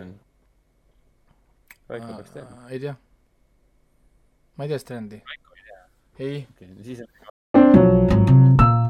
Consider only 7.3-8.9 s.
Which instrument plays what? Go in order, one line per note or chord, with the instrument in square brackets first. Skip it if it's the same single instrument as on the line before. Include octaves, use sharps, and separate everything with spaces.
[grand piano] C4 D4
[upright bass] B1 [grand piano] F3 F#3
[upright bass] G#1 G#2
C3
[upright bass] A#2 A#3 [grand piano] E6